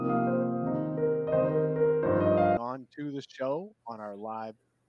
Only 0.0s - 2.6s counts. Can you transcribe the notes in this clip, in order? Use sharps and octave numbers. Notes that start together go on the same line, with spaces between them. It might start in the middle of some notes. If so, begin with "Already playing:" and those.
Already playing: C3 F3 A#3 D#4 D#6
F5
C5
D#3 C4 D#4
A#4
D#5
D#3 C4 D#4 C5
A#4
A#4
G2 F3 D#4 C5
D#5
F5